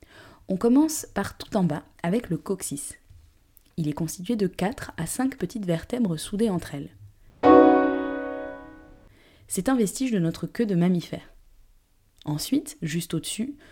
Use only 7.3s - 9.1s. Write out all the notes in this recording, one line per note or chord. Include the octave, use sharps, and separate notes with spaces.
C#4 D#4 F#4 B4 F#5 C#6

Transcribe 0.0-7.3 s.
On commence par tout en bas avec le coccyx. Il est constitué de 4 à 5 petites vertèbres soudées entre elles.